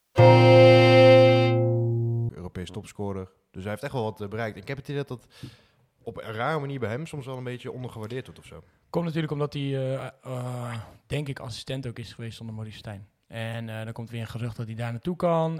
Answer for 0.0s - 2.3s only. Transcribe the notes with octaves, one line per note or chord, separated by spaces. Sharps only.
A#2 C4 C5